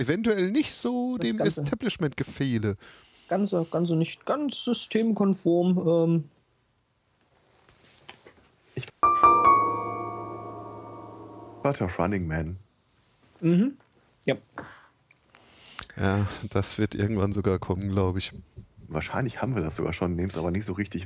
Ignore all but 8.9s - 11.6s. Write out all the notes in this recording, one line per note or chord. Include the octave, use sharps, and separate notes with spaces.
D6
D6
C#6